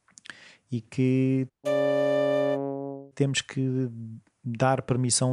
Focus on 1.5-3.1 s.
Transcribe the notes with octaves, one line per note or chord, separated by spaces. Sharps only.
C#3 D5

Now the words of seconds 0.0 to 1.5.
e que